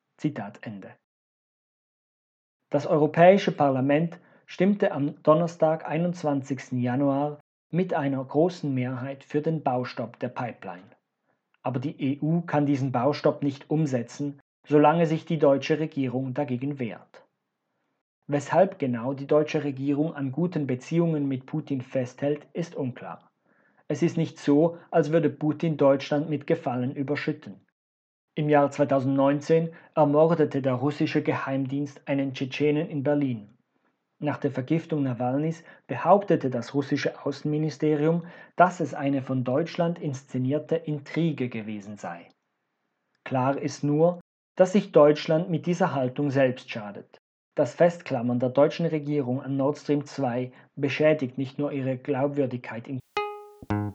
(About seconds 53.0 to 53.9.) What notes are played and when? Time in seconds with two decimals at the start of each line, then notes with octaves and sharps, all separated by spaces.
53.17 G#4
53.70 G#2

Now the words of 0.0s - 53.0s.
Zitat Ende. Das Europäische Parlament stimmte am Donnerstag, 21. Januar, mit einer großen Mehrheit für den Baustopp der Pipeline. Aber die EU kann diesen Baustopp nicht umsetzen, solange sich die deutsche Regierung dagegen wehrt. Weshalb genau die deutsche Regierung an guten Beziehungen mit Putin festhält, ist unklar. Es ist nicht so, als würde Putin Deutschland mit Gefallen überschütten. Im Jahr 2019 ermordete der russische Geheimdienst einen Tschetschenen in Berlin. Nach der Vergiftung Nawalnys behauptete das russische Außenministerium, dass es eine von Deutschland inszenierte Intrige gewesen sei. Klar ist nur, dass sich Deutschland mit dieser Haltung selbst schadet. Das Festklammern der deutschen Regierung an Nord Stream 2 beschädigt nicht nur ihre Glaubwürdigkeit im